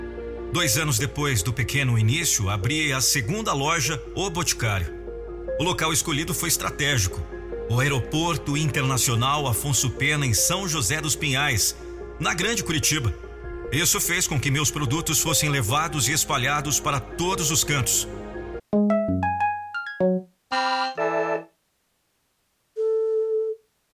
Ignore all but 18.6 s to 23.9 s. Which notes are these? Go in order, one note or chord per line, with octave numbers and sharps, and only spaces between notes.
G#3
E5
F#2
G#5
G#5
F6
G#6
F#3
C4 B5 D6 F6
E3 A4 D5 E5
A4